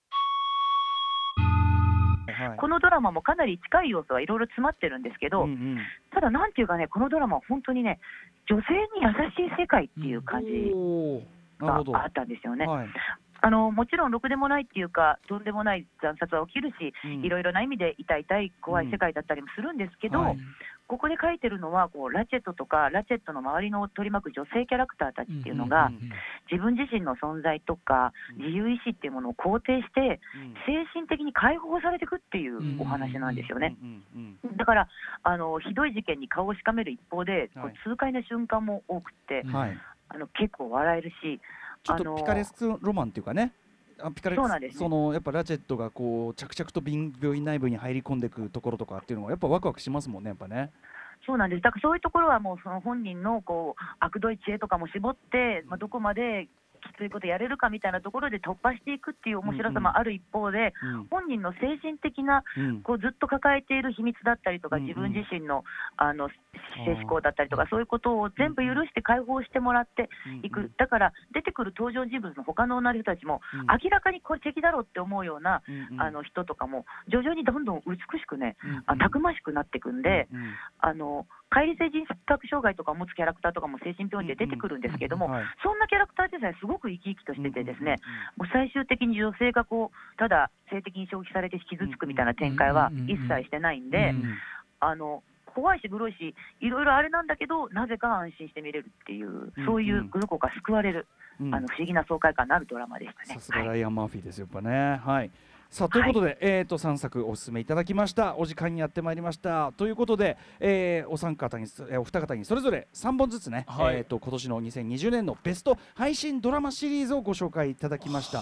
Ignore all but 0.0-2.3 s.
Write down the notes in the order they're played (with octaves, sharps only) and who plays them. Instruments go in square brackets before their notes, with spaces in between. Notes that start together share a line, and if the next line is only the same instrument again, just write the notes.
[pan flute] C#6
[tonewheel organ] F2 A2 D#6 [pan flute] D4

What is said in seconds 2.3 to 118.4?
このドラマもかなり近い要素はいろいろ詰まってるんですけど、うんうん。ただなんていうかね、このドラマは本当にね、女性に優しい世界っていう感じがあったんですよね。はい。あのもちろん、ろくでもないっていうか、とんでもない惨殺は起きるし、うん。いろいろな意味で痛い痛い怖い世界だったりもするんですけど、はい。ここで書いてるのはこう、ラチェットとか、ラチェットの周りのを取り巻く女性キャラクターたちっていうのが、うんうん自分自身の存在とか、自由意志っていうものを肯定して、精神的に解放されていくっていうお話なんですよね。うんうんだからあの、ひどい事件に顔をしかめる一方で、こはい。う痛快な瞬間も多くて、うんはいあの結構笑えるし、ちょっとピカレスクロマンっていうかね。あピカレスそね。そのやっぱラチェットがこう着々と病病院内部に入り込んでいくところとかっていうのはやっぱワクワクしますもんねやっぱね。そうなんです。だからそういうところはもうその本人のこう悪どい知恵とかも絞って、まあ、どこまできついことやれるかみたいなところで突破していくっていう面白さもある一方で、うん。本人の精神的なうん。こうずっと抱えている秘密だったりとか、うんうん。自分自身のあの性思考だったりとか、そういうことを全部許して解放してもらっていく、うん。うんだから出てくる登場人物の他の女の人たちも、うん。明らかにこれ敵だろうって思うような、うんうん。あの人とかも、徐々にどんどん美しくね、うんうん。あたくましくなっていくんで。うんうん。あの乖離性人格障害とかを持つキャラクターとかも精神病院で出てくるんですけども、はいそんなキャラクターでさえすごく生き生きとしてて、ですね、もう最終的に女性がこうただ性的に消費されて傷つくみたいな展開は一切してないんで、うんあの怖いし、グロいし、いろいろあれなんだけど、なぜか安心して見れるっていう、そういうどこか救われる、うんあの不思議な爽快感のあるドラマでしたね。さすがはいライアン・マーフィーですよ、やっぱね。はい さあということで、えー、と3作お勧めいただきました。お時間にやってまいりました。ということで、えーお三方にそえーお二方にそれぞれ3本ずつね、はい。えー、と今年の2020年のベスト配信ドラマシリーズをご紹介いただきました。